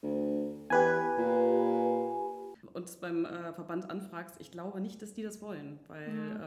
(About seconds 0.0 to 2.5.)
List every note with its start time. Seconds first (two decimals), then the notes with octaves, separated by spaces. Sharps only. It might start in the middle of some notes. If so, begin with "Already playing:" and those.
0.03 D2
0.70 E2 G4 B4 G#5
1.18 A#2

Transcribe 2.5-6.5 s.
und es beim äh, Verband anfragst, ich glaube nicht, dass die das wollen, weil ja.